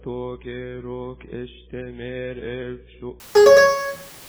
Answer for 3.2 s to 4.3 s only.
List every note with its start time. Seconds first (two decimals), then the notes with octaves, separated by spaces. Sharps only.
3.35 G#4
3.46 C#5
3.57 C#5